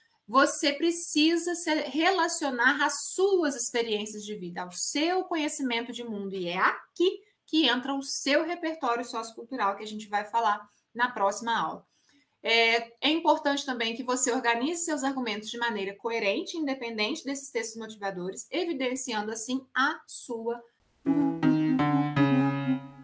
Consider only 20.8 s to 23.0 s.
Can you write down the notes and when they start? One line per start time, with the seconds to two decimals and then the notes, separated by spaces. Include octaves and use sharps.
21.06 E3 C#4
21.15 D4
21.22 C#4
21.43 D#3 C4
21.68 C4
21.79 D3
21.92 C#4
22.16 C#3 D4
22.30 C4
22.41 C#4
22.66 C4